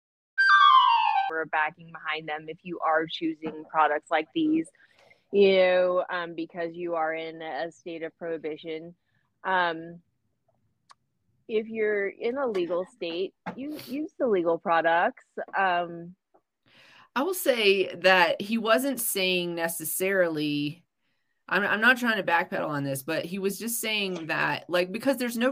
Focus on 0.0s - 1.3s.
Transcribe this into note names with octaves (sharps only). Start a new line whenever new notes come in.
G6
D6
C#6
C6
B5
A#5
A5
G#5
G5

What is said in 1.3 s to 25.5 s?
or a backing behind them. If you are choosing products like these, you know, um, because you are in a state of prohibition. Um, if you're in a legal state, you use the legal products. Um, I will say that he wasn't saying necessarily. I'm, I'm not trying to backpedal on this, but he was just saying that, like, because there's no